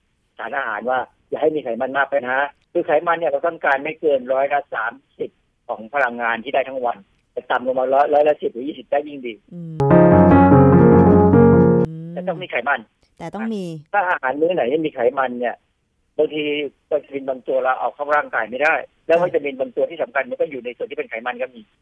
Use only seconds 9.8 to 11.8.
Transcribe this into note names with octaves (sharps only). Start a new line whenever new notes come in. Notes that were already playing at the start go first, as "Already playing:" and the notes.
Already playing: C#3
F3 D#4
F#2 D#4
F#2 C#4
C#3 C4
F3
A#3
F#2
G#3
F#2
C#3 A#3
F3